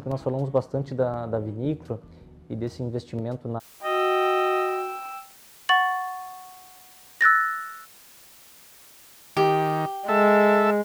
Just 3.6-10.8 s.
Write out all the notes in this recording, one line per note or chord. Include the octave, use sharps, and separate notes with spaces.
F#4 D#5 G5 E6
F#5 C#6 A6 F#7
E6 F#6 A6 A#6
D#3 G4
G#3 A4 E5